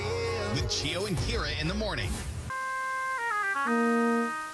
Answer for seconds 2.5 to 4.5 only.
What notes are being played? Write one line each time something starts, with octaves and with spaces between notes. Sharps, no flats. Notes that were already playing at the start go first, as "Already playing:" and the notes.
Already playing: C5
A#4
G#4
G4
C#4
A#3 D#4